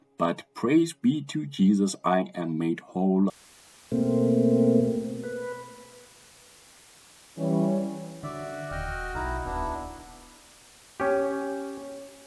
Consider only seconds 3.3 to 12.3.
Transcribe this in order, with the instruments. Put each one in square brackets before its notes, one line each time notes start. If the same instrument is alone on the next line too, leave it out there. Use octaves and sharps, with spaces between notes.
[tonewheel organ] B2 A3 A#3 C4
B4
[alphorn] E3 [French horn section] G3 C#4
[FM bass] D3 [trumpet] F#4 [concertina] D5 E5
[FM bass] D#1 [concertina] D#5 G5 F6
[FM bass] B1 [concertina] D#4 E4 A#5
[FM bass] D1 [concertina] B3 D4 E4
[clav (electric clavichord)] C#4 G4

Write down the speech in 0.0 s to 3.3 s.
but praise be to Jesus, I am made whole.